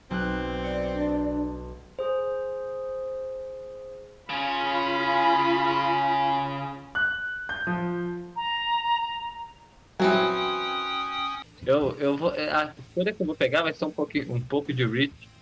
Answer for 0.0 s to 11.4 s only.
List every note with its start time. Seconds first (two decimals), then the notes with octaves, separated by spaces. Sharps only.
0.11 B1 C4 F#6
0.64 D5 C#7
0.94 D4
1.99 G#4 C5
4.29 C#3 C#4 F4 B5
6.95 F#6
7.49 G6
7.67 F3
8.36 A#5
10.00 E3 F#3 C4 C#4 G5 G#5 D#6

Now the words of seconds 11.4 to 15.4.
eu, eu vou. é, A escolha que eu vou pegar vai ser um, pouquinho, um pouco de reach,